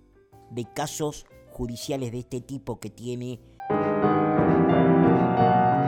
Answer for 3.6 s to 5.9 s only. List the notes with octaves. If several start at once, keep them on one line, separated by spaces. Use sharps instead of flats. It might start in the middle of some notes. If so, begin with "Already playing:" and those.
Already playing: G5
G2 D#3 G#3
G2 D#3 G#3 F#5
F2 C3 E3 G3 A#3
F2 C3 E3 G3 A#3 F5
B2 F#3 A#3
B2 F#3 A#3 F#5
C#3